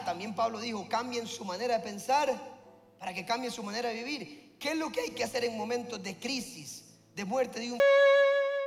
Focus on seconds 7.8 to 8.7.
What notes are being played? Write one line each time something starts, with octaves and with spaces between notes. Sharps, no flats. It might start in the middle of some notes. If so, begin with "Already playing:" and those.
Already playing: C#5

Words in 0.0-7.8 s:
También Pablo dijo, cambien su manera de pensar para que cambien su manera de vivir. ¿Qué es lo que hay que hacer en momentos de crisis, de muerte de un